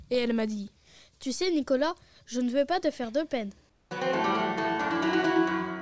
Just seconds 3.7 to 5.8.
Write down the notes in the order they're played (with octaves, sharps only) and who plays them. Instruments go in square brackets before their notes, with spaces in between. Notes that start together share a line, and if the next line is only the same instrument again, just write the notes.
[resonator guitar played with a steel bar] F#3 B3
C4
A2 A3
G3
F#3 A3
A2 A3
F#2 D4
E4
F#3 E4
F#4
F#3 E4
F#2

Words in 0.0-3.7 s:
Et elle m'a dit Tu sais, Nicolas, je ne veux pas te faire de peine.